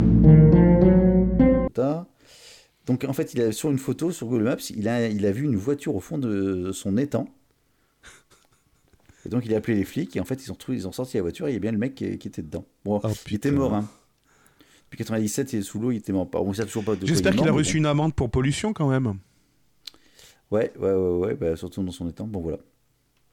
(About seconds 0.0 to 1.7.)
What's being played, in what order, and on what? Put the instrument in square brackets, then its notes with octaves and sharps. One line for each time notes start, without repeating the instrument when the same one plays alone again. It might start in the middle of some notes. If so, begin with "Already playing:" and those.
Already playing: [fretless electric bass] A#1 A2
D#3
F3
F#3
C4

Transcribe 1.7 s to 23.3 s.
Donc, en fait, il a, sur une photo sur Google Maps, il a, il a vu une voiture au fond de son étang. Et donc, il a appelé les flics, et en fait, ils ont, ils ont sorti la voiture, et il y a bien le mec qui, était dedans. Bon, oh, il était mort, hein. Depuis 97, il est sous l'eau, il était mort. Bon, J'espère qu'il a reçu une amende pour pollution quand même. Ouais, ouais, ouais, ouais, bah, surtout dans son étang. Bon, voilà.